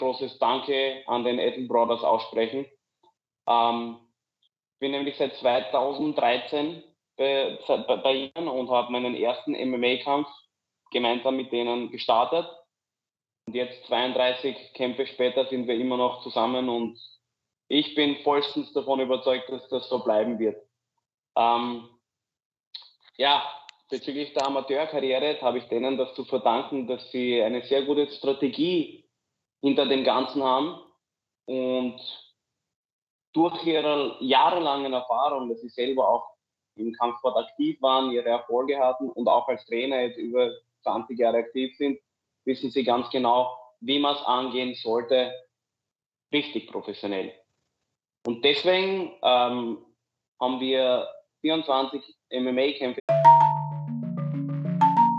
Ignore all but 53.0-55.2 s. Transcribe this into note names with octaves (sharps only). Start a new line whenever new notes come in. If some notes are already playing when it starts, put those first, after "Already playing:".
D3 E5
D3 A#5
D3 A5
D3
D3
A#3
F3
D3
C#4
D3
F3
C#4 A5
A#3 A#5